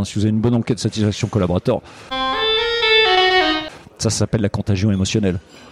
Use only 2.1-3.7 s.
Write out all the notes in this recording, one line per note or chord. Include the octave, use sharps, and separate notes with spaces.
C4
A4
A#4
A4
F#4
F#4
F#4
D#4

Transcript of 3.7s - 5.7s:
ça, s'appelle la contagion émotionnelle.